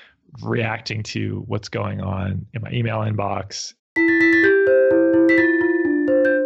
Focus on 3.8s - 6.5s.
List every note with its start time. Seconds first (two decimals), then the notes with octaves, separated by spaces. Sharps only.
3.96 E4 B6
4.08 A6
4.20 E4 B6
4.33 A6
4.43 G4 G6
4.67 C5
4.91 E4
5.13 E4
5.29 B6
5.38 F4 A6
5.61 F4
5.85 D4
6.08 C5
6.25 G6